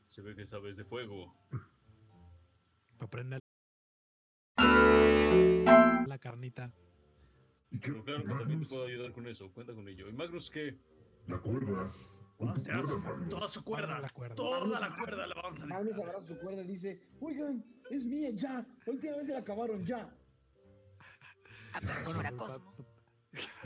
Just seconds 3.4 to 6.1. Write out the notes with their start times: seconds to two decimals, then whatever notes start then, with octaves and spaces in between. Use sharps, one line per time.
4.58 D2 A3 B3 B4 E6 F6
5.31 F3 F#4
5.66 A#3 B3 E4 G5 C6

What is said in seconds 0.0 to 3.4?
Se ve que sabes de fuego. Para prender